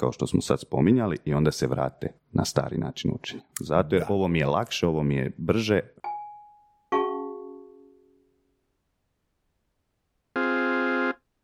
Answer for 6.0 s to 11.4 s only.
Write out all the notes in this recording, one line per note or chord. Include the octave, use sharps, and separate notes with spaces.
G#5
C#4 F#4 G#4 F5 A5 C#6
C4 F4 G#4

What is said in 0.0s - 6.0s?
kao što smo sad spominjali, i onda se vrate na stari način učenja. Zato jer ovo mi je lakše, ovo mi je brže,